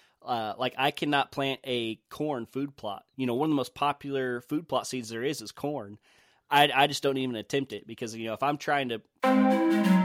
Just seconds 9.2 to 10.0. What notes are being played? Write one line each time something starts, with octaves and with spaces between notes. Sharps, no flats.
G#3 C4
E4
G#3
F#3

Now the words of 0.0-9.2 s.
uh, like I cannot plant a corn food plot. You know, one of the most popular food plot seeds there is is corn. I I just don't even attempt it because you know if I'm trying to